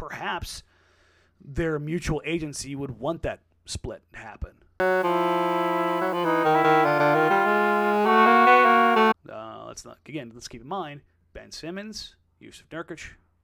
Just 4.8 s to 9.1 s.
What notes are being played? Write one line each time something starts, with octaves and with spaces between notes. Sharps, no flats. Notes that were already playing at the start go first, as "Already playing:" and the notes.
Already playing: F#3
F3 E4
F#3
F3
E3 D#4
D#3
E4
D#3
D3 F4
D3
D#3
G3
G#3
A3 F#4
A#3
B3
A#3
A3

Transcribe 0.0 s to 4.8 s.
perhaps their mutual agency would want that split to happen.